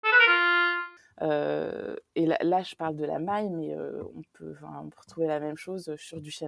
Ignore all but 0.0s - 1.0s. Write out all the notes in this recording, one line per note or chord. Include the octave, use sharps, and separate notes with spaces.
A4
B4
A#4
F4